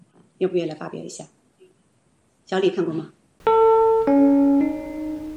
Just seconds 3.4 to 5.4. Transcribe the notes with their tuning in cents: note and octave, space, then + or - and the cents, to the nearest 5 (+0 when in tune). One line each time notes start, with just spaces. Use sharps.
A4 +30
C#4 +15
D#4 -15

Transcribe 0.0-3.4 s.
要不要来发表一下？小李看过吗？